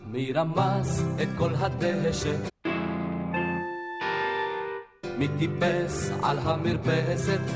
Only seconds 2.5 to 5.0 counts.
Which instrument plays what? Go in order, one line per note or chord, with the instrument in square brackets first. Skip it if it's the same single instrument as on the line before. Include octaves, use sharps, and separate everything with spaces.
[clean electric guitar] F2 D3 G#3 [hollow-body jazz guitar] E4 F#4 E5
[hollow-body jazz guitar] F4 C5 [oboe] A5
[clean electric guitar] G4 A#4 B4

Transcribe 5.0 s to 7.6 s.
מי טיפס על המרפסת,